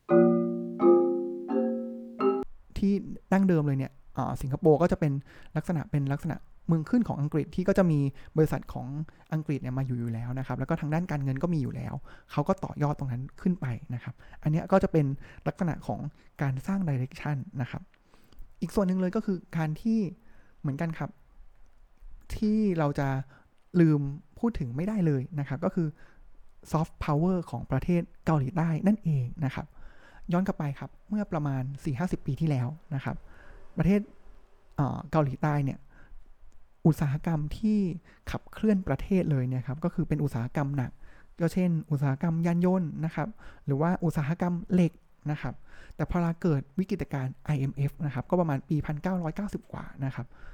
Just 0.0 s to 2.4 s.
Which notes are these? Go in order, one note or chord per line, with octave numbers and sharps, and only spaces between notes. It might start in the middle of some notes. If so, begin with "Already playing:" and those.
F3 A#3 F4 G#4
G#3 C4 F4 G#4 C5
A#3 C#4 G4 C5
G#3 C4 G4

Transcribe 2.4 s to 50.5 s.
ที่ดั้งเดิมเลยเนี่ยสิงคโปร์ก็จะเป็นลักษณะเป็นลักษณะเมืองขึ้นของอังกฤษที่ก็จะมีบริษัทของอังกฤษเนี่ยมาอยู่อยู่แล้วนะครับ แล้วก็ทางด้านการเงินก็มีอยู่แล้วเขาก็ต่อยอดตรงนั้นขึ้นไปนะครับ อันนี้ก็จะเป็นลักษณะของ การสร้าง direction นะครับ อีกส่วนหนึ่งเลยก็คือการที่เหมือนกันครับที่เราจะลืมพูดถึงไม่ได้เลยนะครับ ก็คือซอฟต์พาวเวอร์ของประเทศเกาหลีใต้นั่นเองนะครับย้อนกลับไปครับเมื่อประมาณ 4-50 ปีที่แล้วนะครับ ประเทศเกาหลีใต้เนี่ยอุตสาหกรรมที่ขับเคลื่อนประเทศเลยเนี่ยครับก็คือเป็นอุตสาหกรรมหนักก็เช่น อุตสาหกรรมยานยนต์นะครับหรือว่าอุตสาหกรรมเหล็กนะครับ แต่พอเราเกิดวิกฤตการณ์ IMF นะครับ ก็ประมาณปี 1990 กว่านะครับ